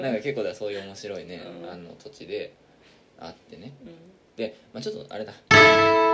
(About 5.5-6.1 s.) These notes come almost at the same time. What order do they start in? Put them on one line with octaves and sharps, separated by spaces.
A4 E4 E5